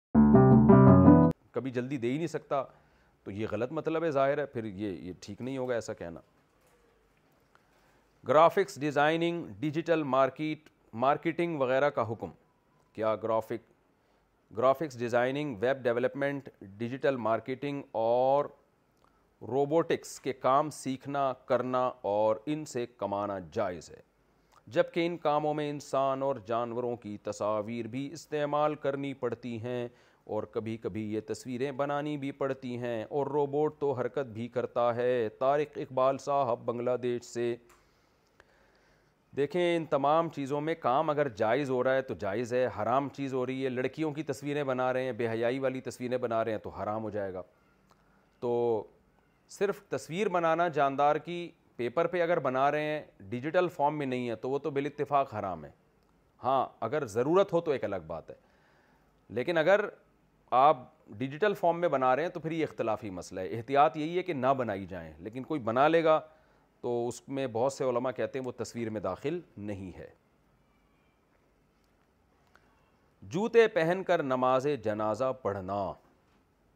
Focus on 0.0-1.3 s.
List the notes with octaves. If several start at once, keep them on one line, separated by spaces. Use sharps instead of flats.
D2
C3 G3
D2
C3 G3
F#2
E3 B3 D4